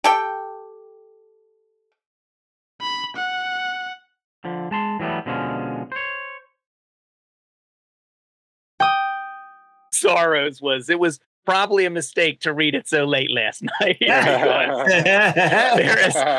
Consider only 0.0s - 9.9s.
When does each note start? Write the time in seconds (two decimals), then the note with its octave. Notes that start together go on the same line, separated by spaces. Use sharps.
0.04 G4 A4 G5
2.81 B5
3.16 F#5
4.45 D3 F3
4.71 G#3 A5 C6
4.99 E3 F#3 G3 A3 B3
5.26 B2 D3 F3 G#3 C#4
5.92 C5 C#5
8.80 G5 D#6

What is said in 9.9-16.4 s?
Sorrows was it was probably a mistake to read it so late last night. there is